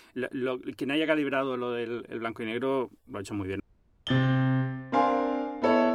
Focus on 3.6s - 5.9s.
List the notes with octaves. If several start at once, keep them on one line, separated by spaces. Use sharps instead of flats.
C3 A6 G7
C4 D4 A#4 F5 G#5 C6
B3 E4 A4 C#5 E5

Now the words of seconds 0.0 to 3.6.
quien haya calibrado lo del blanco y negro lo ha hecho muy bien.